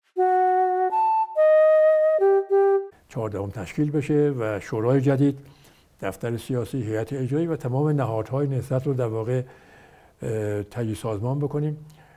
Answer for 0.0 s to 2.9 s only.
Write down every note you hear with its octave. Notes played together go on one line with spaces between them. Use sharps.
F#4
A5
D#5
G4
G4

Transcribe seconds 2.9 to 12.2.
14 تشکیل بشه و شورای جدید دفتر سیاسی هیئت اجرایی و تمام نهادهای نهضت رو در واقع تجی سازمان بکنیم